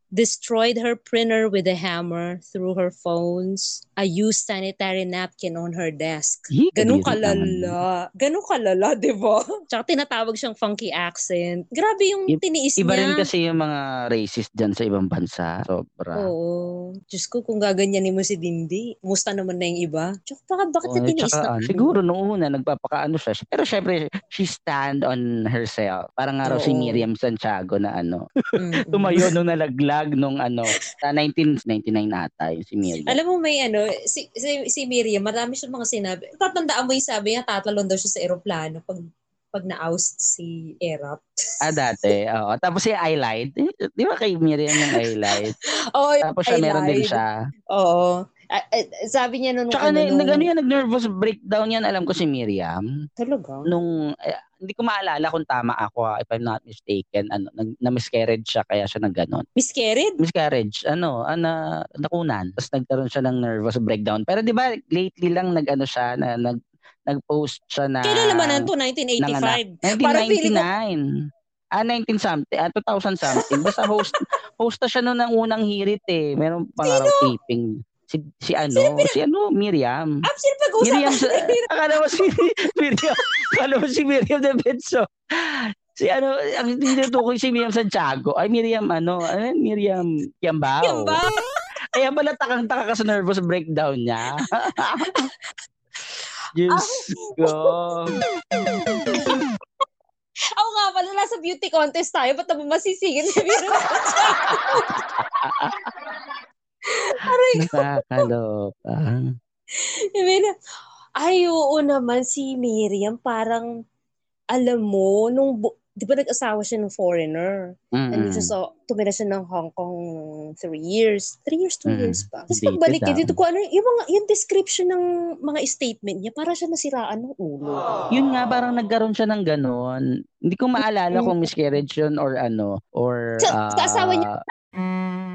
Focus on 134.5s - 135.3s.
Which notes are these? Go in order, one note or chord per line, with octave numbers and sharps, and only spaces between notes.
F#3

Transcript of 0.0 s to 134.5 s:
Destroyed her printer with a hammer through her phones. A used sanitary napkin on her desk. Hi, Ganun kalala. Ganun kalala, di ba? Tsaka tinatawag siyang funky accent. Grabe yung I- tiniis Iba niya. rin kasi yung mga racist dyan sa ibang bansa. Sobra. Oo. Diyos ko, kung gaganyanin mo si Dindi, musta naman na yung iba? Tsaka baka, bakit Oh, na tiniis tsaka, na? ano, siguro noong una, nagpapakaano siya. Pero syempre, she stand on herself. Parang nga raw si Oo. Miriam Santiago na ano, tumayo nung nalaglag nung ano, sa 1999 ata yung si Miriam. Alam mo may ano, si, si, si Miriam, marami siyang mga sinabi. Tatandaan mo yung sabi niya, tatalon daw siya sa eroplano pag pag na-oust si Erap. Ah, dati. Oo. Tapos si Eyelight. Di ba kay Miriam yung Eyelight? Oo, Tapos siya, meron din siya. Oo. Ah, sabi niya nung Tsaka ano, nung, nag, ano yan, nag-nervous breakdown yan, alam ko si Miriam. talaga? Nung, eh, hindi ko maalala kung tama ako, ah, if I'm not mistaken, ano, nag, na-miscarriage siya, kaya siya nag-ganon. Miscarried? Miscarriage, ano, ana, nakunan. Tapos nagkaroon siya ng nervous breakdown. Pero di ba, lately lang nag-ano siya, na, nag, nag-post siya na... Kailan naman ang to? Nanganak. 1985? Parang feeling ko- 1999. Ah, 19 something, ah, 2000 something. Basta host, host na siya noon ng unang hirit eh. Meron pang araw taping. Si, si ano, si ano, Miriam. Ah, sino pag-uusapan? Miriam, sa, akala mo si Miriam, akala mo si Miriam de Benso. Si ano, ang tinutukoy si Miriam Santiago. Ay, Miriam, ano, ano Miriam Kiambao. Yan ba? Kaya pala takang-taka ka sa nervous breakdown niya. Diyos ko. Ako nga pala, nasa beauty contest tayo. Ba't naman masisigit si Miriam? Aray ko. Nakakaloka. Sabi na, ay, oo naman si Miriam, parang, alam mo, nung, bu- di ba nag-asawa siya ng foreigner? Ano Mm-mm. siya sa, tumira siya ng Hong Kong three years. Three years, two Mm. years pa. Tapos pagbalik niya dito, kung ano, yung mga, yung description ng mga statement niya, para siya nasiraan ng ulo. Yun nga, parang nagkaroon siya ng ganon. Hindi ko maalala kung miscarriage yun or ano, or Sa- sa ah, asawa niya,